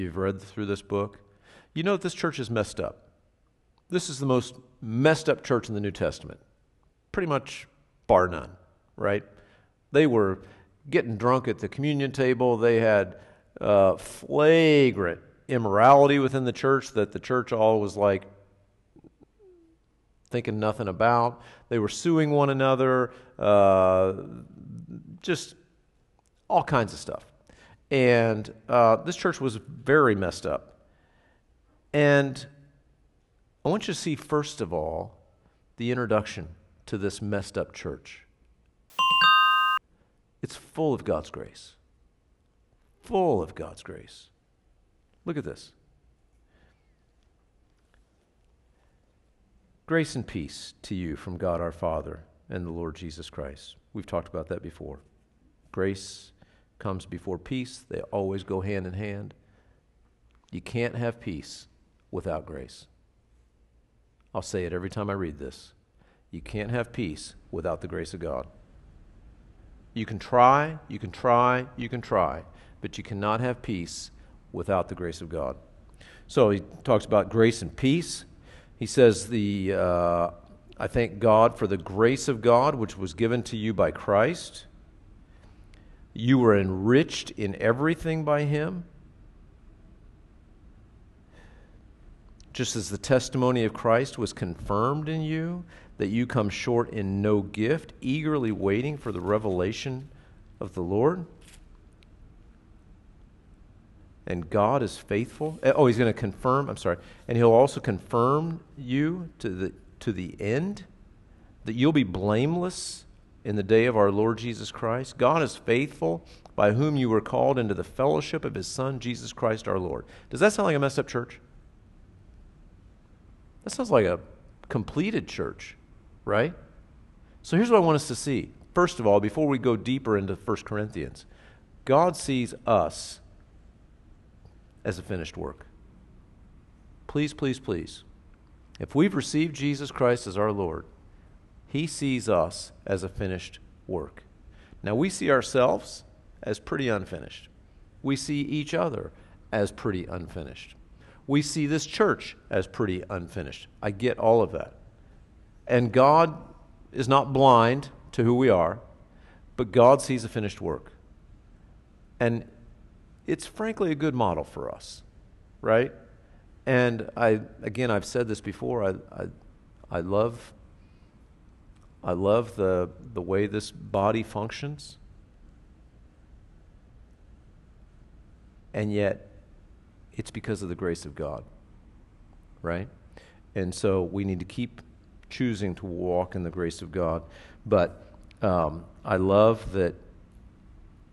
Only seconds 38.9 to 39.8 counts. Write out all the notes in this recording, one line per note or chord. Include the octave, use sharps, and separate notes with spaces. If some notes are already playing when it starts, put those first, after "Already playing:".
C6 F7
F7
D#6 G6 F7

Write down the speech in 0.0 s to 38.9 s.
you have read through this book, you know that this church is messed up. This is the most messed up church in the New Testament. Pretty much bar none, right? They were getting drunk at the communion table. They had uh, flagrant immorality within the church that the church all was like thinking nothing about. They were suing one another, uh, just all kinds of stuff. And uh, this church was very messed up. And I want you to see, first of all, the introduction to this messed up church.